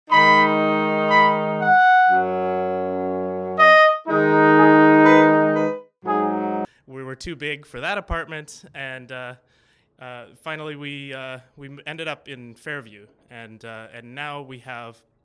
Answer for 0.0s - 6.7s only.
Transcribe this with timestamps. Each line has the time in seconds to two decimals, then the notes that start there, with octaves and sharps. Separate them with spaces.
0.10 D#3 G#3 D#4 B5
1.10 B5
1.59 F#5
2.08 F#2 F#3 C#4
3.57 D#5
4.07 D#3 G#3 D#4
4.56 G#4
5.05 B4
5.55 B4
6.04 G#2 F#3 D#4 G#4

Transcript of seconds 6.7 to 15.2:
we were too big for that apartment, and uh, uh, finally we uh, we ended up in Fairview, and uh, and now we have.